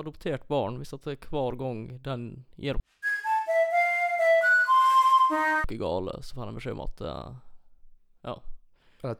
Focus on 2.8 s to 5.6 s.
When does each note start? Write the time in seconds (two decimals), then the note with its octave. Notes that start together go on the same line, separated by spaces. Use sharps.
3.04 G#6
3.24 A5
3.47 E5
3.71 F5
4.18 E5
4.42 F#6
4.67 C6
5.30 D#4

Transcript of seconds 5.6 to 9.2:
noe gale, så får den beskjed om at uh, Ja, Eller